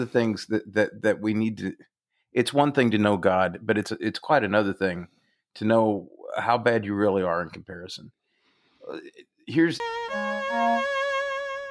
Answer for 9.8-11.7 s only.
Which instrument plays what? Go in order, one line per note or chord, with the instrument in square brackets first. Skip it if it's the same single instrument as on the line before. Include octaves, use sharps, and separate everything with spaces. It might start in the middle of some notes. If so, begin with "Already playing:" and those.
Already playing: [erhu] A#4
[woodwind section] G#3 [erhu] C#5
[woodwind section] A#3